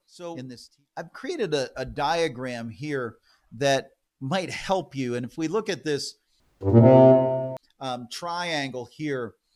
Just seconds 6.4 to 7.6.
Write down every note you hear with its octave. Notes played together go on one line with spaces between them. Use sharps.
G2
A#2
C3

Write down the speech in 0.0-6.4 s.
So in this, I've created a, a, diagram here that might help you. And if we look at this